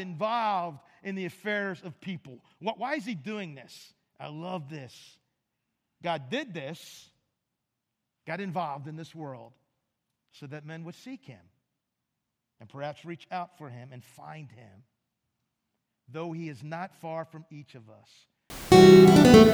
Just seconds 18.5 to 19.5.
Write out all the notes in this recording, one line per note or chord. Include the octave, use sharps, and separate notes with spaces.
C3 E3 G3 F#4
E4
D4
B3
A3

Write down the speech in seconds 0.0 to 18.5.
involved in the affairs of people? Why is he doing this? I love this. God did this got involved in this world so that men would seek him and perhaps reach out for him and find him, though he is not far from each of us.